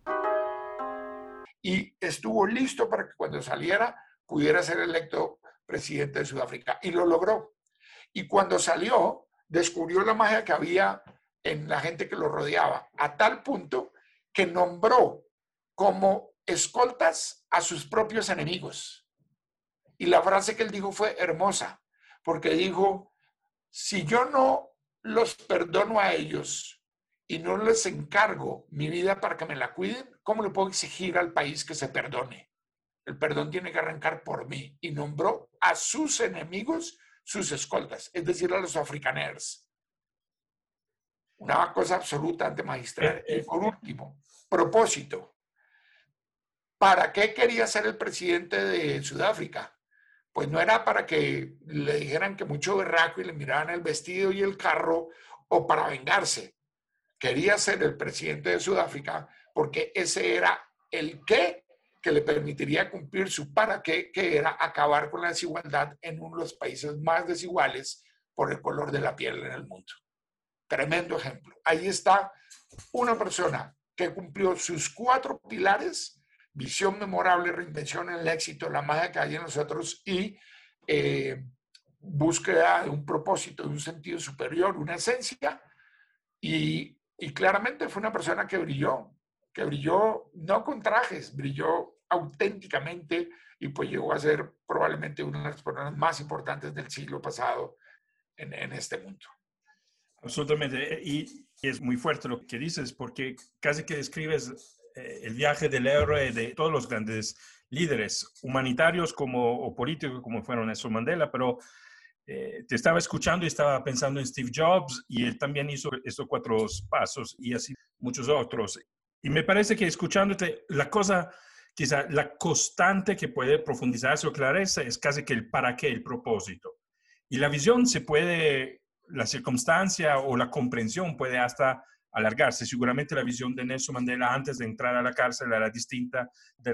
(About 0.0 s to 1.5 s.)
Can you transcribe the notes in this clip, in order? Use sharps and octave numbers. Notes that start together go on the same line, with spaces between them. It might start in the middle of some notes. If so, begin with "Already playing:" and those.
D#4 F#4 G4 B4
G#4 D#5 E5
C4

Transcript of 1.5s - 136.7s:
y estuvo listo para que cuando saliera pudiera ser electo presidente de Sudáfrica y lo logró. Y cuando salió, descubrió la magia que había en la gente que lo rodeaba, a tal punto que nombró como escoltas a sus propios enemigos. Y la frase que él dijo fue hermosa porque dijo, si yo no los perdono a ellos y no les encargo mi vida para que me la cuiden, ¿cómo le puedo exigir al país que se perdone? El perdón tiene que arrancar por mí y nombró a sus enemigos sus escoltas, es decir, a los africaners. Una cosa absolutamente magistral. Y por último, propósito. ¿Para qué quería ser el presidente de Sudáfrica? pues no era para que le dijeran que mucho berraco y le miraran el vestido y el carro o para vengarse. Quería ser el presidente de Sudáfrica porque ese era el qué que le permitiría cumplir su para qué, que era acabar con la desigualdad en uno de los países más desiguales por el color de la piel en el mundo. Tremendo ejemplo. Ahí está una persona que cumplió sus cuatro pilares visión memorable, reinvención en el éxito, la magia que hay en nosotros y eh, búsqueda de un propósito, de un sentido superior, una esencia. Y, y claramente fue una persona que brilló, que brilló no con trajes, brilló auténticamente y pues llegó a ser probablemente una de las personas más importantes del siglo pasado en, en este mundo. Absolutamente. Y es muy fuerte lo que dices, porque casi que describes eh, el viaje del héroe de todos los grandes líderes humanitarios como, o políticos como fueron Nelson Mandela, pero eh, te estaba escuchando y estaba pensando en Steve Jobs y él también hizo estos cuatro pasos y así muchos otros. Y me parece que escuchándote, la cosa, quizá la constante que puede profundizarse o clareza es casi que el para qué, el propósito. Y la visión se puede, la circunstancia o la comprensión puede hasta alargarse. Seguramente la visión de Nelson Mandela antes de entrar a la cárcel era distinta de